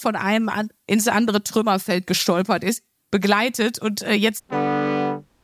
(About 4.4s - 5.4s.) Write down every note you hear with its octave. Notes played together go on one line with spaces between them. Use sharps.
D3 G3 B3